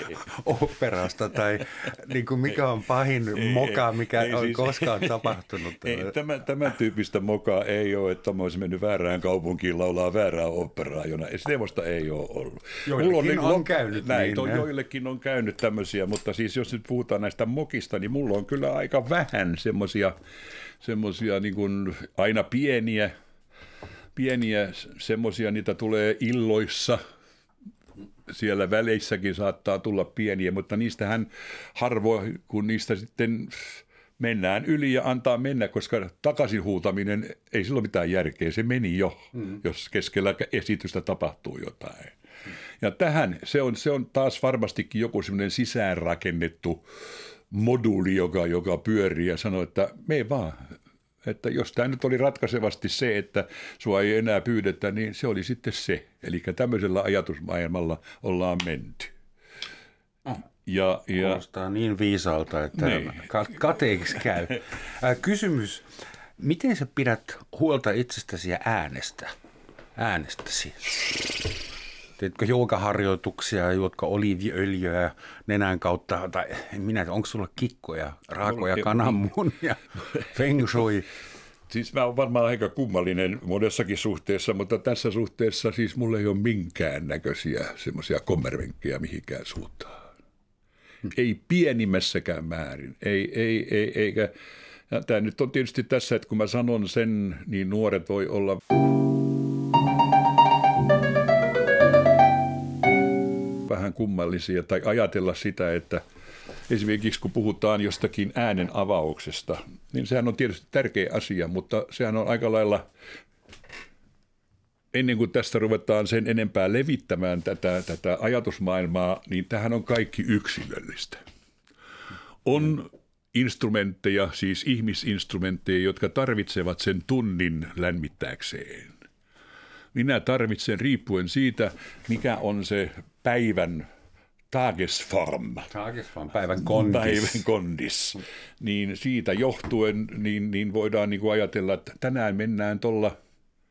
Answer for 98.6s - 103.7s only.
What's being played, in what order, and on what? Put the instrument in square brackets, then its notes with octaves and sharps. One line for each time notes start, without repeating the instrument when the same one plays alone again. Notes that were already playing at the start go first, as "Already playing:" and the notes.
[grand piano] C#3 F#3 A#3 E4 G4 [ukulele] G5
[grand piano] D2 C#3 F#3 [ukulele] A#5
[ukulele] G5
A#5
G5
A#5
A#5
G5
A#5
G5
[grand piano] C#2 B2 G3 A#3
[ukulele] D5
C#5
D5
E5
A#4
B4
C#5
[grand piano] F#2 C#3 F#3 B3 E4 [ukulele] D5
[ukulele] D5
E5
G5
[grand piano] B2 G3 C#4 G4 [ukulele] F#5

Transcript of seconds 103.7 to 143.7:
vähän kummallisia tai ajatella sitä, että– Esimerkiksi kun puhutaan jostakin äänen avauksesta, niin sehän on tietysti tärkeä asia, mutta sehän on aika lailla ennen kuin tästä ruvetaan sen enempää levittämään tätä, tätä ajatusmaailmaa, niin tähän on kaikki yksilöllistä. On instrumentteja, siis ihmisinstrumentteja, jotka tarvitsevat sen tunnin lämmittääkseen. Minä tarvitsen riippuen siitä, mikä on se päivän Tagesform. Tagesform, päivän kondis. Päivän kondis. Niin siitä johtuen niin, niin voidaan niin kuin ajatella, että tänään mennään tuolla